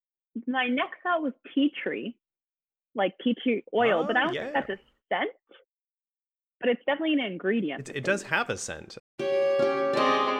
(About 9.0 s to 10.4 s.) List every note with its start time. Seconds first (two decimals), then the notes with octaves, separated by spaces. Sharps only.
9.19 G4 C#5
9.59 C#4 G4
9.93 G#3 C4 D5 D#5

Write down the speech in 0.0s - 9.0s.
my next thought was tea tree, like tea tree oil, but I Oh, don't yeah. think that's a scent. But it's definitely an ingredient. It, it does have a scent.